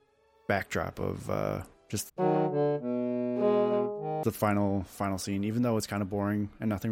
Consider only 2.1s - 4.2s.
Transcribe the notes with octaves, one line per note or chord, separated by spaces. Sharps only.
D#3 F#3
D3
B2
G#3
D#3